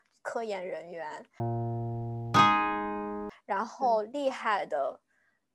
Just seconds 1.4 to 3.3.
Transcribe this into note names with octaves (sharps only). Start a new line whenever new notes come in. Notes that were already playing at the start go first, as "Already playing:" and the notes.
Already playing: A#2
G#3 D#4 G#4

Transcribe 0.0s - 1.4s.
科研人员，